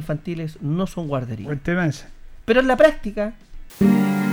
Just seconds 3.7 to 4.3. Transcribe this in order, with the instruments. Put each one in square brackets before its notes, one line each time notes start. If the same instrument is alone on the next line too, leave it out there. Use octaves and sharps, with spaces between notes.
[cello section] D3 F#3 A#3 [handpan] G3